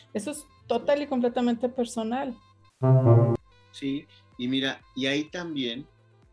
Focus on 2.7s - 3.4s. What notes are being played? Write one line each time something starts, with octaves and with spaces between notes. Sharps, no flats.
C3
A#2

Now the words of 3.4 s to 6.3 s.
Sí, y mira, y ahí también